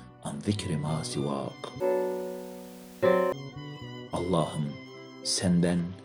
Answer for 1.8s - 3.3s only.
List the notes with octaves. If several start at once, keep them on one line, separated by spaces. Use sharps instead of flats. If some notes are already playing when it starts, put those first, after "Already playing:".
Already playing: F#3 B3 D4 A4
F#3 C4 G4 D5